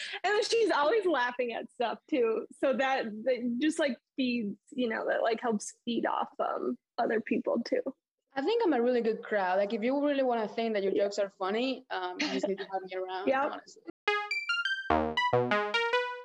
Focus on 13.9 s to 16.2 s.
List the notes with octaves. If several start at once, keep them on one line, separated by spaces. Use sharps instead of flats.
G#4
D7
F6
G6
D#2
B5
B2
G#3
A#4
B4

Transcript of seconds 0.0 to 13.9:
and then she's always laughing at stuff too. So that, that just like feeds, you know, that like helps feed off um other people too. I think I'm a really good crowd. Like if you really want to think that your jokes are funny, um, you just need to have me around. Yeah.